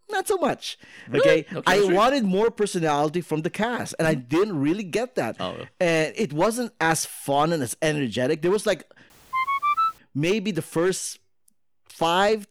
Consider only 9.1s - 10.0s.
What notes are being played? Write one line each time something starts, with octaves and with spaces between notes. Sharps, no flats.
C6
C#6
D6
E6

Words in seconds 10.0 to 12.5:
maybe the first five